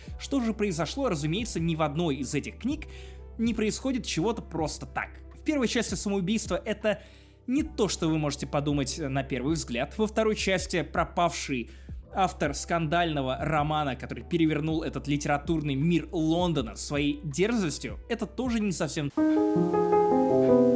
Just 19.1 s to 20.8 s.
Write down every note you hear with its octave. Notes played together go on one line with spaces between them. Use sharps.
D#4
G#4
F3
G#4
G#4
C4
C3
B3